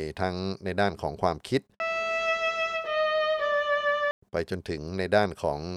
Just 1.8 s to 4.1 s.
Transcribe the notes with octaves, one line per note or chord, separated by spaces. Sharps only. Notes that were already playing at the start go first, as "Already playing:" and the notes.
Already playing: E5
D#5
D5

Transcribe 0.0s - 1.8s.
ทั้งในด้านของความคิด